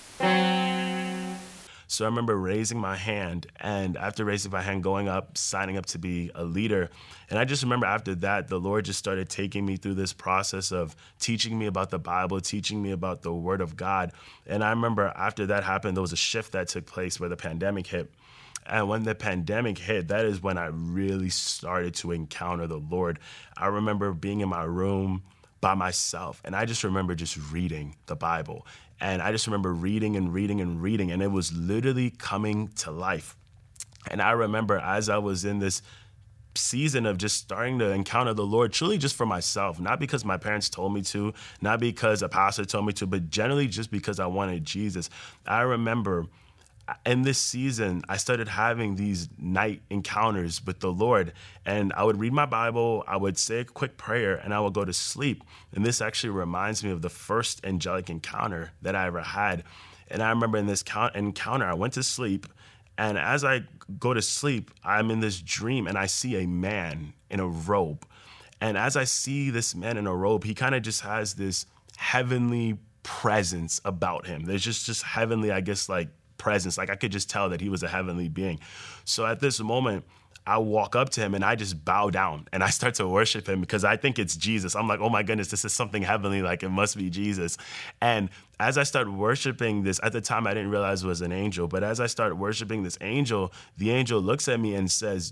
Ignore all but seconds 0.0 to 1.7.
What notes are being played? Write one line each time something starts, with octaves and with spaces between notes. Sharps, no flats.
F#3 C4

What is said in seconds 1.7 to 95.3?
So I remember raising my hand, and after raising my hand, going up, signing up to be a leader. And I just remember after that, the Lord just started taking me through this process of teaching me about the Bible, teaching me about the Word of God. And I remember after that happened, there was a shift that took place where the pandemic hit. And when the pandemic hit, that is when I really started to encounter the Lord. I remember being in my room by myself, and I just remember just reading the Bible. And I just remember reading and reading and reading, and it was literally coming to life. And I remember as I was in this season of just starting to encounter the Lord truly just for myself, not because my parents told me to, not because a pastor told me to, but generally just because I wanted Jesus. I remember in this season, I started having these night encounters with the Lord. And I would read my Bible, I would say a quick prayer, and I would go to sleep. And this actually reminds me of the first angelic encounter that I ever had. And I remember in this encounter, I went to sleep. And as I go to sleep, I'm in this dream and I see a man in a robe. And as I see this man in a robe, he kind of just has this heavenly presence about him. There's just just heavenly, I guess, like presence. Like I could just tell that he was a heavenly being. So at this moment, I walk up to him and I just bow down and I start to worship him because I think it's Jesus. I'm like, oh my goodness, this is something heavenly. Like it must be Jesus. And as I start worshiping this, at the time I didn't realize it was an angel, but as I start worshiping this angel, the angel looks at me and says,